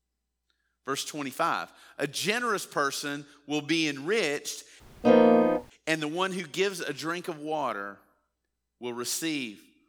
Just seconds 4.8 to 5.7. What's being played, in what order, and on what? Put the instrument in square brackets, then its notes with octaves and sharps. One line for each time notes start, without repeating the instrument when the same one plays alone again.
[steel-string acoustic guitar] F3 B3 D#4 [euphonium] A#3